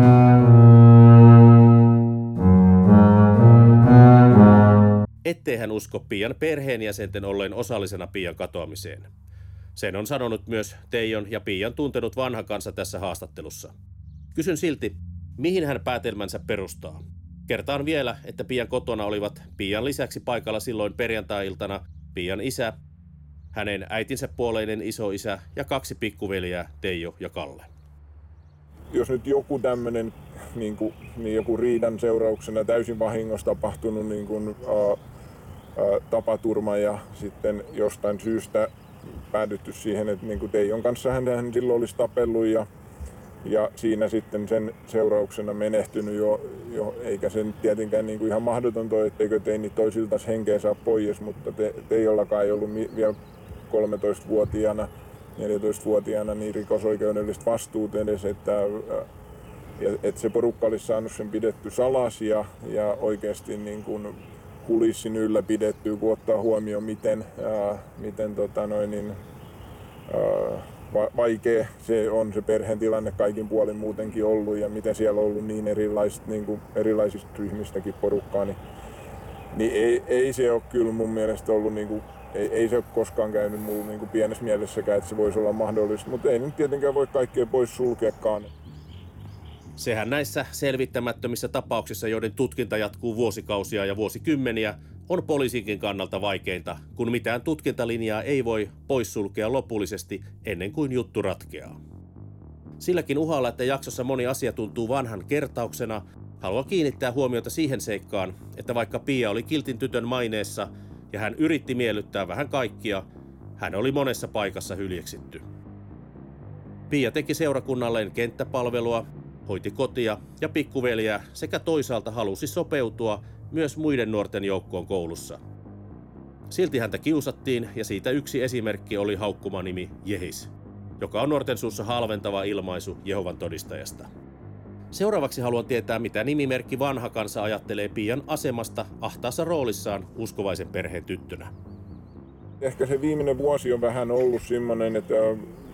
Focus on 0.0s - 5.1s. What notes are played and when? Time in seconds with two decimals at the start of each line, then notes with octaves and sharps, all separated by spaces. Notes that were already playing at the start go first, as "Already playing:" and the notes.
Already playing: B2
0.42 A#2
2.36 F#2
2.85 G#2
3.35 A#2
3.84 B2
4.32 G#2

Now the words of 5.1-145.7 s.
ettei hän usko Pian perheenjäsenten olleen osallisena Pian katoamiseen. Sen on sanonut myös Teijon ja Pian tuntenut vanha kansa tässä haastattelussa. Kysyn silti, mihin hän päätelmänsä perustaa. Kertaan vielä, että Pian kotona olivat Pian lisäksi paikalla silloin perjantai-iltana Pian isä, hänen äitinsä puoleinen isoisä ja kaksi pikkuveliä Teijo ja Kalle jos nyt joku tämmöinen niin kuin, niin joku riidan seurauksena täysin vahingossa tapahtunut niin kuin, ää, ää, tapaturma ja sitten jostain syystä päädytty siihen, että niin kuin Teijon kanssa hän, hän silloin olisi tapellut ja, ja siinä sitten sen seurauksena menehtynyt jo, jo eikä sen tietenkään niin kuin ihan mahdotonta, etteikö teini toisilta henkeä saa pois, mutta te, Teijollakaan ei ollut vielä 13-vuotiaana 14-vuotiaana niin rikosoikeudellista vastuut edes, että, että se porukka olisi saanut sen pidetty salas ja, oikeasti niin kuin kulissin ylläpidettyä, kun ottaa huomioon, miten, ää, miten tota noin, niin, ää, vaikea se on se perheen tilanne kaikin puolin muutenkin ollut ja miten siellä on ollut niin erilaiset, niin kuin erilaisista ryhmistäkin porukkaa, niin, niin ei, ei se ole kyllä mun mielestä ollut niin kuin ei, ei se ole koskaan käynyt mulla niin kuin pienessä mielessäkään, että se voisi olla mahdollista, mutta ei nyt tietenkään voi kaikkea pois sulkeakaan. Sehän näissä selvittämättömissä tapauksissa, joiden tutkinta jatkuu vuosikausia ja vuosikymmeniä, on poliisinkin kannalta vaikeinta, kun mitään tutkintalinjaa ei voi poissulkea lopullisesti ennen kuin juttu ratkeaa. Silläkin uhalla, että jaksossa moni asia tuntuu vanhan kertauksena, haluan kiinnittää huomiota siihen seikkaan, että vaikka Pia oli kiltin tytön maineessa– ja hän yritti miellyttää vähän kaikkia, hän oli monessa paikassa hyljeksitty. Pia teki seurakunnalleen kenttäpalvelua, hoiti kotia ja pikkuveliä sekä toisaalta halusi sopeutua myös muiden nuorten joukkoon koulussa. Silti häntä kiusattiin ja siitä yksi esimerkki oli haukkumanimi Jehis, joka on nuorten suussa halventava ilmaisu Jehovan todistajasta. Seuraavaksi haluan tietää, mitä nimimerkki vanha kansa ajattelee Pian asemasta ahtaassa roolissaan uskovaisen perheen tyttönä. Ehkä se viimeinen vuosi on vähän ollut semmoinen, että